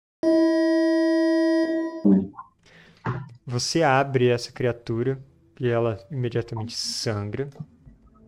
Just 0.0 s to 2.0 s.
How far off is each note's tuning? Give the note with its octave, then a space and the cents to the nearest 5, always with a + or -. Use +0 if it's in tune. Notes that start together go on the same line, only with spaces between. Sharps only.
E4 +0 D#5 +40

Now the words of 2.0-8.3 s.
único. Você abre essa criatura e ela imediatamente sangra.